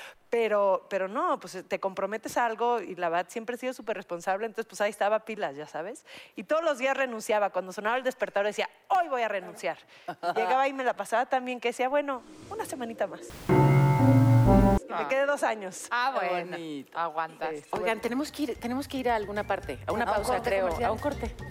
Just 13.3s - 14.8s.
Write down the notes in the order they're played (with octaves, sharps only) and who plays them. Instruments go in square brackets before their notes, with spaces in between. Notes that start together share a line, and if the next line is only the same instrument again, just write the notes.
[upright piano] B1 F#3 [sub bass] C#3
[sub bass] A#2 [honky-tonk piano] C4 C#4
[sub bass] G#1 [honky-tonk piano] B2 G#3 [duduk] G3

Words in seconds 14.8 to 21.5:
Y me quedé dos años. Ah, bueno. Aguantas. Oigan, tenemos que ir, tenemos que ir a alguna parte, a una A un pausa, corte creo, comercial. a un corte.